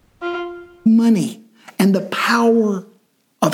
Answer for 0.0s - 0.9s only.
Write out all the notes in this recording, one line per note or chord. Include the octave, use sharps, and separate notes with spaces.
F4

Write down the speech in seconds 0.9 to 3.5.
money and the power of